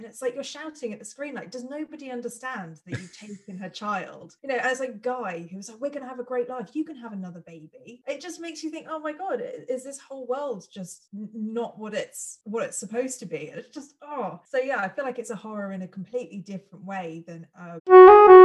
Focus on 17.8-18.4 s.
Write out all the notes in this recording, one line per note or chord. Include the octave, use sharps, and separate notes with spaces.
F#4
G#4
F#4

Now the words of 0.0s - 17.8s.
And it's like you're shouting at the screen, like, does nobody understand that you've taken her child? You know, as a guy who's like, we're going to have a great life, you can have another baby. It just makes you think, oh my God, is this whole world just not what it's what it's supposed to be? It's just, oh. So yeah, I feel like it's a horror in a completely different way than a